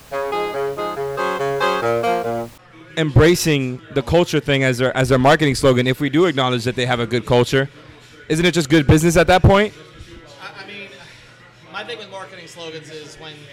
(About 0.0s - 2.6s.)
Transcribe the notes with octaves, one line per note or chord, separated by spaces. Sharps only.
C#3
F3 G#3 D#4 G#4
C#3
F3 G#3 D#4 G#4
C#3
F#3 C#4 G#4 C5
C#3
F#3 C#4 G#4 C5
A#2
F3 A#3
A#2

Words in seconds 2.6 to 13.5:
embracing the culture thing as their as their marketing slogan. If we do acknowledge that they have a good culture, isn't it just good business at that point? I, I mean, my thing with marketing slogans is when